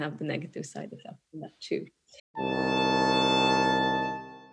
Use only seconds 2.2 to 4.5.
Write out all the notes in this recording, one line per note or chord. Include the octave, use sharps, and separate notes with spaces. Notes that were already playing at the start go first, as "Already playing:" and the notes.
C2 D#3 A5